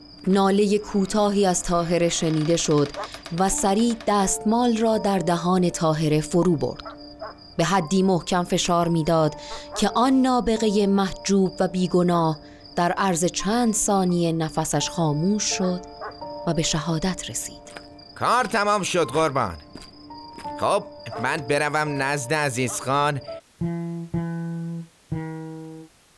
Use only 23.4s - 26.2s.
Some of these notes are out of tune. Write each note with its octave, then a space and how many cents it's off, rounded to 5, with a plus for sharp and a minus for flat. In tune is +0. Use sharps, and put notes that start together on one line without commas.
E3 +45
E3 +25
D#3 +45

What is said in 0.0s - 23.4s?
ناله کوتاهی از تاهره شنیده شد و سریع دستمال را در دهان تاهره فرو برد. به حدی محکم فشار می‌داد که آن نابغه محجوب و بیگناه در عرض چند ثانیه نفسش خاموش شد و به شهادت رسید. کار تمام شد قربان. خب من بروم نزد عزیز خان.